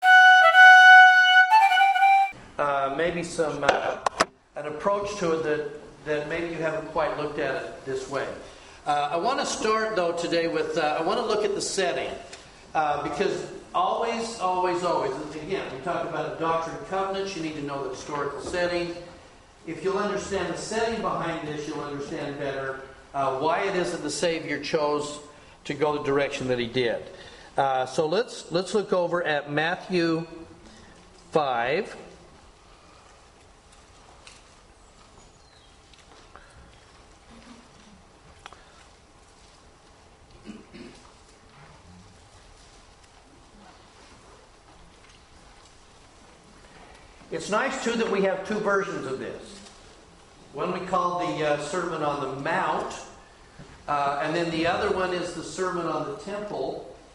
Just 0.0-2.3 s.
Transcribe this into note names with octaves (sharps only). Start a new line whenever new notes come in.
F#5
E5
F#5
A5
G5
F#5
G5
F#5
G5